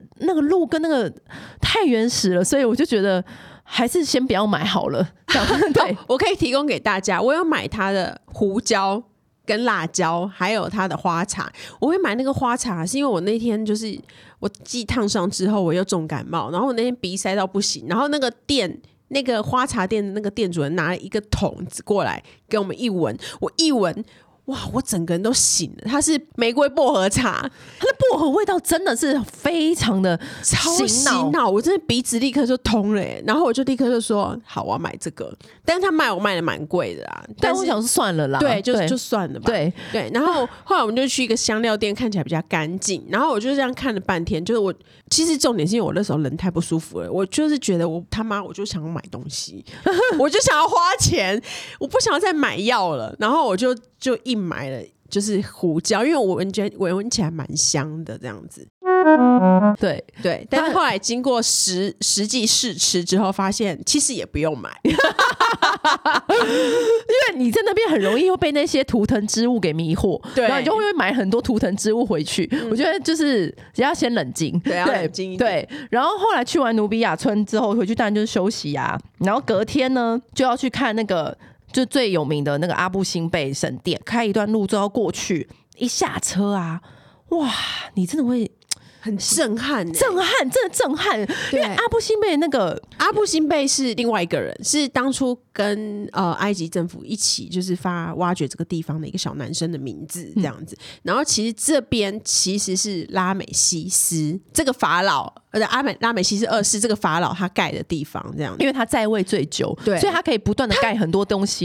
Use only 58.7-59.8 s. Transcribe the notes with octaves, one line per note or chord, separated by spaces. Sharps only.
F#4
D#4
B3
F#3
G#3